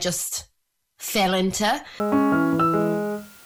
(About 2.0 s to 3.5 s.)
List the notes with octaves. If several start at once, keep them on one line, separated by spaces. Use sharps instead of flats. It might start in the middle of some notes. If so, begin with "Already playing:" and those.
Already playing: G#3 E6
C#4
E3 F6
E3
E6
G#3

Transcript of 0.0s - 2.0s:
just fell into.